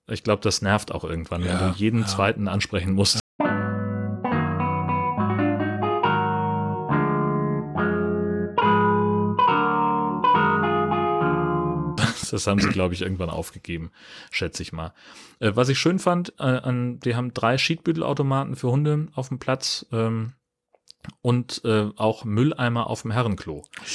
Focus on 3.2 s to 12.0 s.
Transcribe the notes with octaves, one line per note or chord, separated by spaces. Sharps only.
D4
G#2 F#3 B3
B3
F#2 D#3 F#3 A#3
B3
B3
G#2 F#3
F#4
D4 F4
D#4 F#4
F4 G#4
G#2 D#3 F#3 F#4 A#4
D2 D3 F3 G#3
F#2 F3 G#3
A#4
G#2 F3 G#3 G#4 B4
B4
D2 D3 F#3 F#4 A#4
B4
F#2 D#3 G#3 F#4 A#4
F4 G#4
F4 G#4
D#2 D3 F3